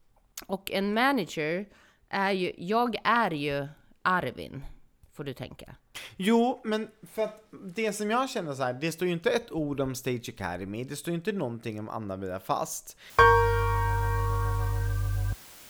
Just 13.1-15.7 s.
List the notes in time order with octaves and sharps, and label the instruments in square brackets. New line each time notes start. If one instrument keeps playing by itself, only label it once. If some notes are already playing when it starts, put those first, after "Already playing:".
[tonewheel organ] F#1 G2 [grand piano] A#4 C#6 G6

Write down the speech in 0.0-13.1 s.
Och en manager är ju, jag är ju Arvin, får du tänka. Jo, men för att det som jag känner så här, det står ju inte ett ord om Stage Academy, det står ju inte någonting om Anna-Mia Fast.